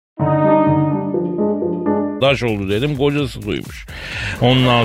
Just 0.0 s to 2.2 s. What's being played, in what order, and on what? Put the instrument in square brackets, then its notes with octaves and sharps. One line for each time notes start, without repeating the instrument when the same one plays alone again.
[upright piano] D3 [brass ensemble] D#4
[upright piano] G3 D4
D3
G3 D4
F3
G#3 D4
F3
G#3 D4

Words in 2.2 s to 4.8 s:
daş oldu dedim kocası duymuş. Ondan